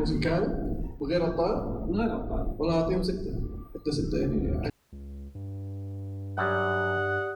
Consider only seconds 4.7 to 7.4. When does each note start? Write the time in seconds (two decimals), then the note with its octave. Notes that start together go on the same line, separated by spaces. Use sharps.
4.92 C#2
5.35 G2
6.38 F#2 F#3 G3 G4 D5 F#5 D#6